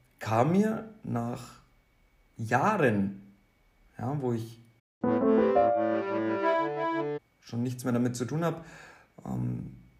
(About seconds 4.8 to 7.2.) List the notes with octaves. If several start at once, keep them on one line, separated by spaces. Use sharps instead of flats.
A2 B3
A2 A3 C4
C4 G4 B4
A2 D5 F5
A2
G3
A2
G3
E4
D3
E4
D3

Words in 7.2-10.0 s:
schon nichts mehr damit zu tun habe, ähm,